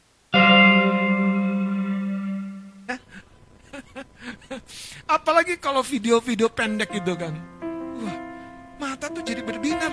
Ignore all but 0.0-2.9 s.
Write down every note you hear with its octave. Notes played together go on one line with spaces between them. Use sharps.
F#3 G3 C5 F5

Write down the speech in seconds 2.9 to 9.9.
ya? Apalagi kalau video-video pendek itu kan. Wah, mata tuh jadi berbinar